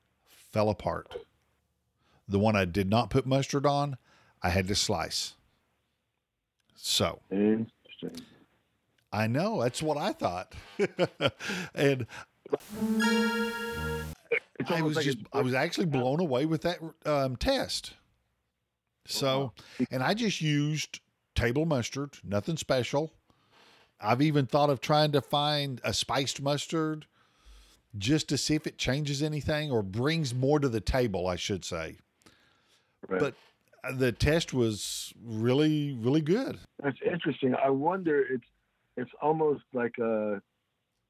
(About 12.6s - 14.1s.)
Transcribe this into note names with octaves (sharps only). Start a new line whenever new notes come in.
G#3 A3
A#4 F6 G#6
D#2